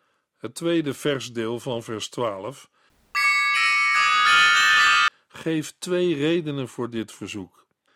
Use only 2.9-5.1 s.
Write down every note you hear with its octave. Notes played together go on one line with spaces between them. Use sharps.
D6 G#6 B6 C#7
E6 A#6 D7 D#7 F#7
D6 D#6 F#6 G#6
F6 A6 D#7 F#7
D6 F#6 G6 A#6 E7 G7
D6 G6 B6 D#7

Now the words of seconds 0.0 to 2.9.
Het tweede versdeel van vers 12